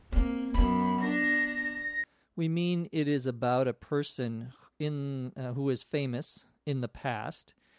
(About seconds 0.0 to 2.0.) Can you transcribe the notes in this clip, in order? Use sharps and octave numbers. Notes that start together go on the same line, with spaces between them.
A#3 C4
F#2 B3 B5
D4 A#6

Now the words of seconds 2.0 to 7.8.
we mean it is about a person in uh, who is famous in the past.